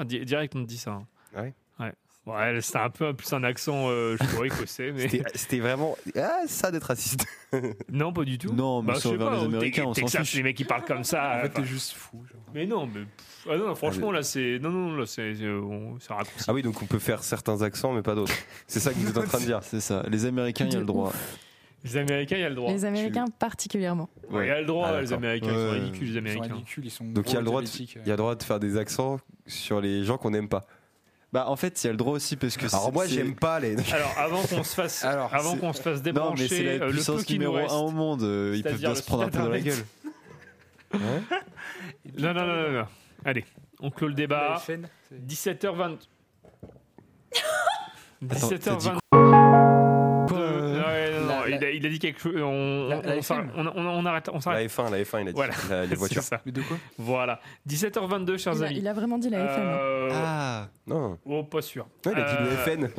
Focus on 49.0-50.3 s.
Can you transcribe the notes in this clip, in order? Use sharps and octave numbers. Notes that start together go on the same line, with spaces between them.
C#3 A#3 C#4 C#6
G#5
F5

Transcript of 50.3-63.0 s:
quoi, euh Ouais, La- il, a, il a dit quelque chose. On, La- on, la on s'arrête- FM. on, on- on arrête. On La s'arrête. F1, la F1, il a dit. Voilà. La- les voitures. C'est ça. Mais de quoi? Voilà. 17h22, chers Il a, amis. il a vraiment dit la FM. hein. Euh, Ah, Non. Oh, pas sûr. Ouais, il a dit le FN.